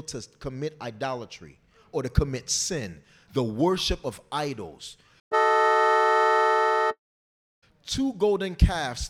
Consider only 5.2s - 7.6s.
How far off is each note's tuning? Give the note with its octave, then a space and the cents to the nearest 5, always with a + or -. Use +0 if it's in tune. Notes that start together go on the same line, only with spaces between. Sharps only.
F#4 +20 A4 +0 D#5 +0